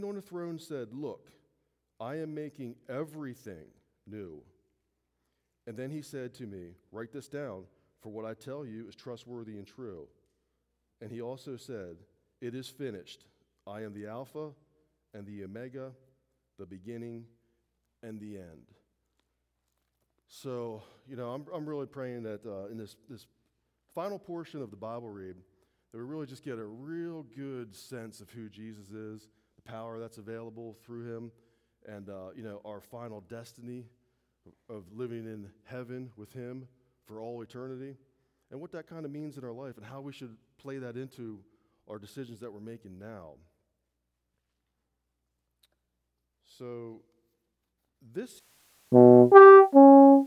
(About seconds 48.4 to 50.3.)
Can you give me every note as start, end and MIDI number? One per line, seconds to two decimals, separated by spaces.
48.93 49.23 47
49.33 49.61 67
49.75 50.18 61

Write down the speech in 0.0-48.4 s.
on the throne said, Look, I am making everything new. And then he said to me, Write this down, for what I tell you is trustworthy and true. And he also said, It is finished. I am the Alpha and the Omega, the beginning and the end. So, you know, I'm, I'm really praying that uh, in this, this final portion of the Bible read, that we really just get a real good sense of who Jesus is, the power that's available through him, and uh, you know our final destiny of living in heaven with him for all eternity, and what that kind of means in our life, and how we should play that into our decisions that we're making now. So, this